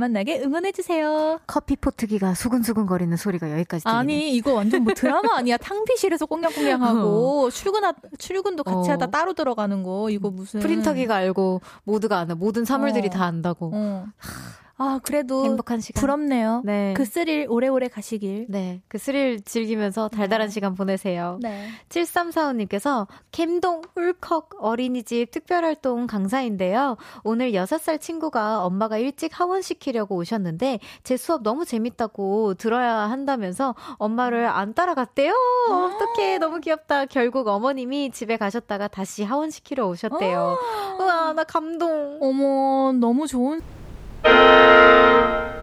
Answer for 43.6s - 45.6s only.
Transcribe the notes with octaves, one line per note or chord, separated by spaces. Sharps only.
A#2 C4 A4 A#4 D#5